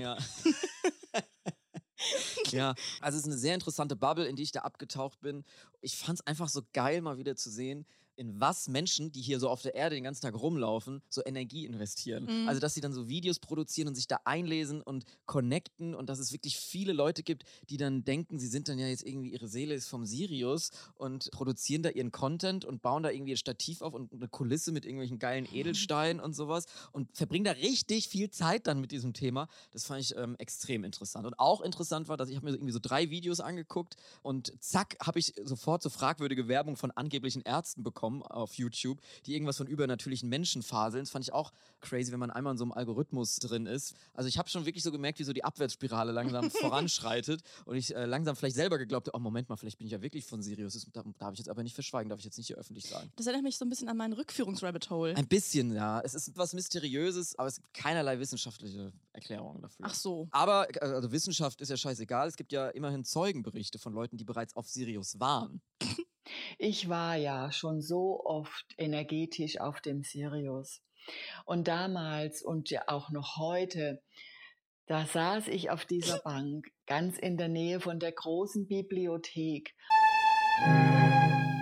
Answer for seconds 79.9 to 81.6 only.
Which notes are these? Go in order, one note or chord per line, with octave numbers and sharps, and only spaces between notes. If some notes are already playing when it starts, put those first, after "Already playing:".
Already playing: A5
C3 D#3 F#3 G#5